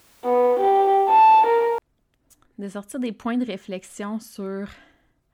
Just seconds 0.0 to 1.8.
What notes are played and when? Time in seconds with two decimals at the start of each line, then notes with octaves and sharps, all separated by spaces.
0.25 B3
0.60 G4
1.09 A5
1.47 A#4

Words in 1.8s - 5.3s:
de sortir des points de réflexion sur,